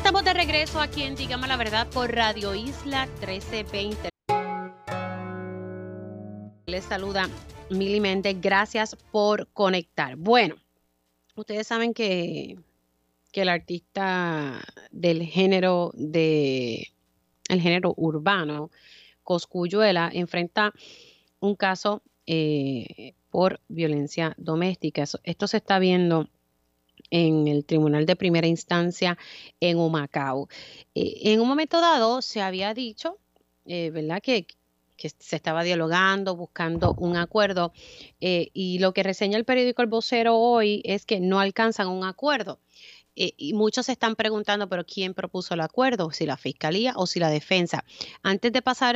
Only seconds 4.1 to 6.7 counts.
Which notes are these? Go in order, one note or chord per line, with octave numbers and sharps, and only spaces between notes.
F#3 G#4
G#2 F#3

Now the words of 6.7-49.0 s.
Les saluda Méndez, gracias por conectar. Bueno, ustedes saben que, que el artista del género de el género urbano, Coscuyuela, enfrenta un caso eh, por violencia doméstica. Esto se está viendo en el Tribunal de Primera Instancia en Humacao. Eh, en un momento dado se había dicho, eh, ¿verdad?, que, que se estaba dialogando, buscando un acuerdo. Eh, y lo que reseña el periódico El Vocero hoy es que no alcanzan un acuerdo. Eh, y muchos se están preguntando, pero ¿quién propuso el acuerdo? Si la fiscalía o si la defensa. Antes de pasar